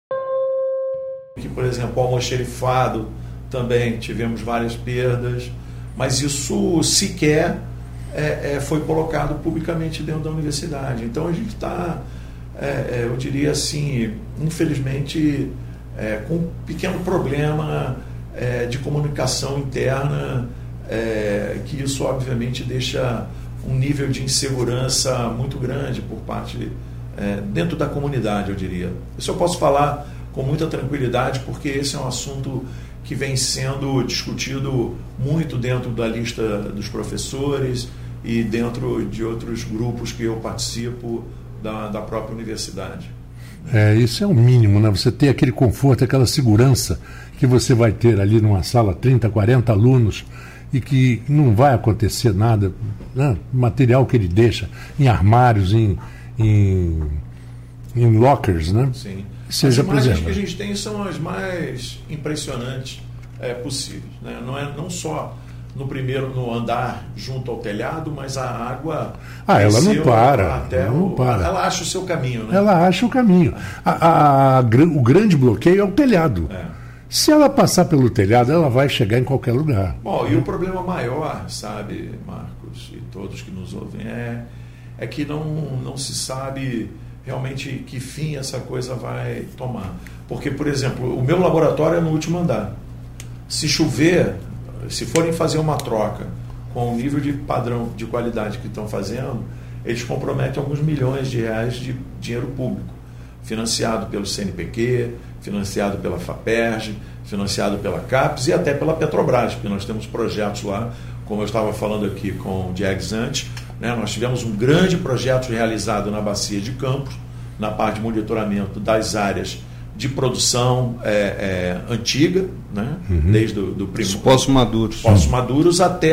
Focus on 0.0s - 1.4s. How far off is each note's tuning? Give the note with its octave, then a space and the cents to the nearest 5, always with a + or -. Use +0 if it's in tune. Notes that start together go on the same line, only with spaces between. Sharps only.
C5 +25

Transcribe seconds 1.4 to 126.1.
que, por exemplo, o almoxerifado também tivemos várias perdas, mas isso sequer é, é, foi colocado publicamente dentro da universidade. Então a gente está, é, é, eu diria assim, infelizmente, é, com um pequeno problema é, de comunicação interna, que isso obviamente deixa um nível de insegurança muito grande por parte dentro da comunidade, eu diria. Isso eu posso falar com muita tranquilidade, porque esse é um assunto que vem sendo discutido muito dentro da lista dos professores e dentro de outros grupos que eu participo da, da própria universidade. É, isso é o mínimo, né? Você ter aquele conforto, aquela segurança que você vai ter ali numa sala, 30, 40 alunos, e que não vai acontecer nada, né? material que ele deixa em armários, em, em, em lockers, né? Sim. Seja as imagens que a gente tem são as mais impressionantes é, possíveis. Né? Não, é, não só no primeiro no andar junto ao telhado, mas a água. Ah, ela não para. Até ela, não para. ela acha o seu caminho, né? Ela acha o caminho. A, a, a, o grande bloqueio é o telhado. É. Se ela passar pelo telhado, ela vai chegar em qualquer lugar. Bom, e o problema maior, sabe, Marcos, e todos que nos ouvem, é, é que não, não se sabe realmente que fim essa coisa vai tomar. Porque, por exemplo, o meu laboratório é no último andar. Se chover, se forem fazer uma troca com o nível de padrão de qualidade que estão fazendo, eles comprometem alguns milhões de reais de dinheiro público, financiado pelo CNPq, financiado pela FAPERJ, financiado pela CAPES e até pela Petrobras, porque nós temos projetos lá, como eu estava falando aqui com o Diegues antes, né? Nós tivemos um grande projeto realizado na Bacia de Campos, na parte de monitoramento das áreas de produção é, é, antiga, né? Uhum. desde o do primeiro. Poços maduros. Poços maduros até